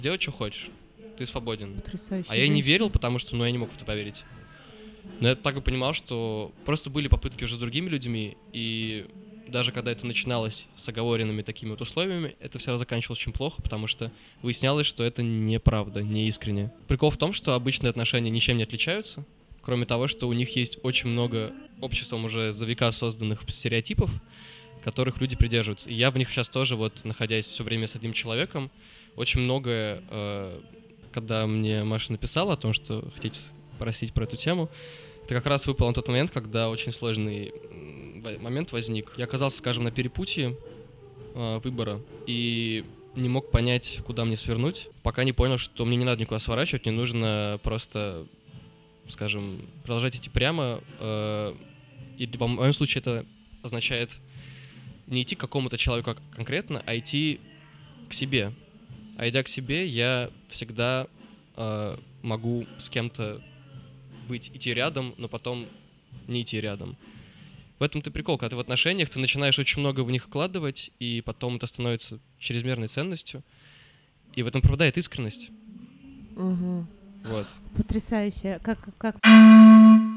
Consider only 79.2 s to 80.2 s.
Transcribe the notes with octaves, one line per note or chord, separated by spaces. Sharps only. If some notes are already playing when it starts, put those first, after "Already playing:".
A3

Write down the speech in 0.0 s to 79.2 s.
делать, что хочешь. Ты свободен. Потрясающе. А я и не верил, потому что, ну, я не мог в это поверить. Но я так и понимал, что просто были попытки уже с другими людьми, и даже когда это начиналось с оговоренными такими вот условиями, это все равно заканчивалось очень плохо, потому что выяснялось, что это неправда, не искренне. Прикол в том, что обычные отношения ничем не отличаются, кроме того, что у них есть очень много обществом уже за века созданных стереотипов, которых люди придерживаются. И я в них сейчас тоже, вот находясь все время с одним человеком, очень многое, э, когда мне Маша написала о том, что хотите спросить про эту тему, это как раз выпал на тот момент, когда очень сложный момент возник. Я оказался, скажем, на перепутье э, выбора и не мог понять, куда мне свернуть, пока не понял, что мне не надо никуда сворачивать, мне нужно просто, скажем, продолжать идти прямо. э, и в моем случае это означает не идти к какому-то человеку кон- конкретно, а идти к себе. А идя к себе, я всегда э, могу с кем-то быть, идти рядом, но потом не идти рядом. В этом ты прикол, когда ты в отношениях, ты начинаешь очень много в них вкладывать, и потом это становится чрезмерной ценностью, и в этом пропадает искренность. Мгм. Вот. Потрясающе. Как, как